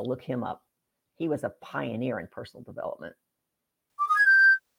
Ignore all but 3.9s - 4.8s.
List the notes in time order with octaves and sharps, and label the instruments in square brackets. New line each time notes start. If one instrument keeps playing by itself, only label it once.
[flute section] D6
D#6
G#6
G6